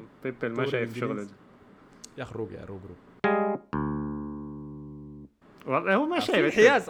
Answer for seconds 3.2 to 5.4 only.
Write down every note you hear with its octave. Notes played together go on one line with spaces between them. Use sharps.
G3 G#3 G#4 D#5 F5 G#5
D2